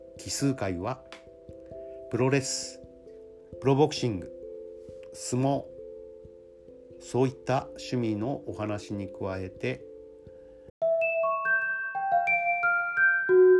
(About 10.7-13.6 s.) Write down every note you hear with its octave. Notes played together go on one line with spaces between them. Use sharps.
E5
E7
C#6
G6
G6
G5
F5
D7
F6
G6
F#4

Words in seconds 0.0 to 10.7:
奇数回はプロレスプロボクシング相撲そういった趣味のお話に加えて、